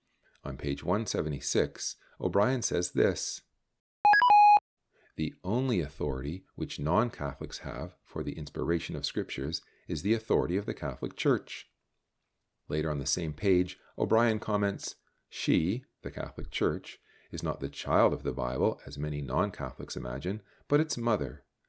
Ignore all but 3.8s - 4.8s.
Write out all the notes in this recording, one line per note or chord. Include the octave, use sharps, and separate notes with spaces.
G#5
G#6
B5
G#5